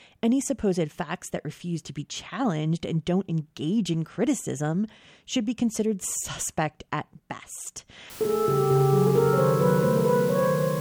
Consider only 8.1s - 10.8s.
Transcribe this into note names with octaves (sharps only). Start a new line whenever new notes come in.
A4
A3 G#4
C#3 G4
C#3 G4
F#3 G#4
A4
C#3 A#4
C#5
D#3 C5
F#3 B4
B4
A3 C5
A#4
A3 B4
F#3 C#5
C5
D#3